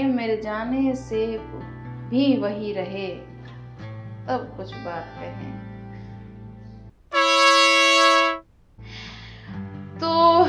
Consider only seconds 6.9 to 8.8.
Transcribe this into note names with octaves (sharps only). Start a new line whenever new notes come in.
E4 C#5